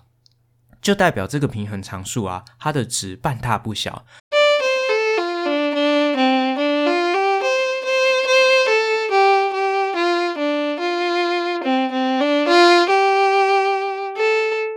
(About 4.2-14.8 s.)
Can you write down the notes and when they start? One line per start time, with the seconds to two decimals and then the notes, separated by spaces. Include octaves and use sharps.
4.33 D5
4.62 C5
4.90 A4
5.18 F4
5.46 D4
5.75 D4
6.16 C4
6.59 D4
6.86 F4
7.14 G4
7.43 C5
7.85 C5
8.27 C5
8.69 A4
9.11 G4
9.53 G4
9.96 F4
10.38 D4
10.80 F4
11.64 C4
11.92 C4
12.21 D4
12.48 F4
12.90 G4
14.17 A4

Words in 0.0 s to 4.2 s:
就代表这个平衡常数啊，它的值半大不小，